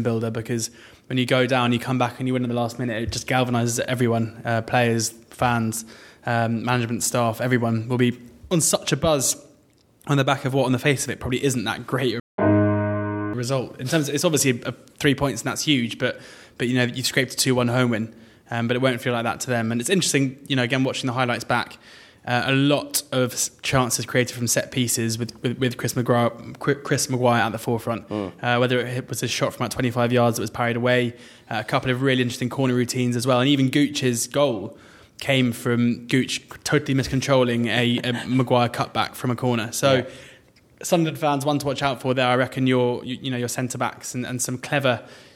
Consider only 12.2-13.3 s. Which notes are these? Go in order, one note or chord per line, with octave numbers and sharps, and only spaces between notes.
G#2 G#3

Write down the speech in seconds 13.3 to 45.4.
result. In terms, of, it's obviously a, a three points and that's huge, but but you know you've scraped a two one home win, um, but it won't feel like that to them. And it's interesting, you know, again watching the highlights back. Uh, a lot of chances created from set pieces with, with, with Chris Maguire, Chris Maguire at the forefront. Mm. Uh, whether it was a shot from about 25 yards that was parried away, uh, a couple of really interesting corner routines as well, and even Gooch's goal came from Gooch totally miscontrolling a, a Maguire cutback from a corner. So. Yeah. Sunderland fans, one to watch out for there. I reckon your, you, you know, your centre backs and, and some clever